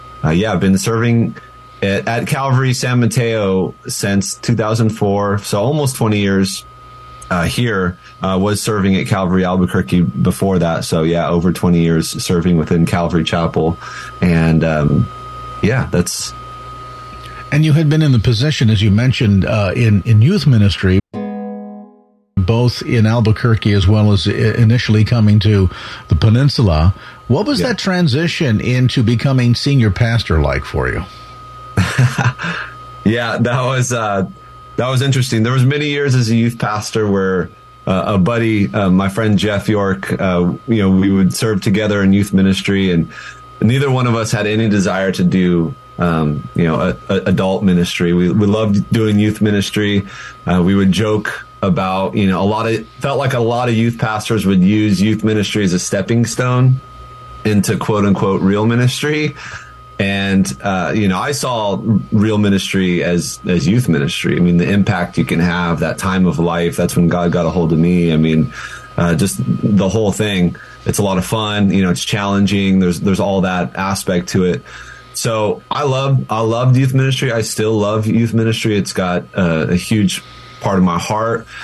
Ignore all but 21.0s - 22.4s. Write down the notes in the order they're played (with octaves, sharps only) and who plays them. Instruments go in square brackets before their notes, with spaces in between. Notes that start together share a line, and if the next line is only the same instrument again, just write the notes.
[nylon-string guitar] G#3 B3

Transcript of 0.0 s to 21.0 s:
uh, yeah i've been serving at, at calvary san mateo since 2004 so almost 20 years uh, here uh, was serving at Calvary Albuquerque before that. So yeah, over 20 years serving within Calvary Chapel, and um, yeah, that's. And you had been in the position, as you mentioned, uh, in in youth ministry,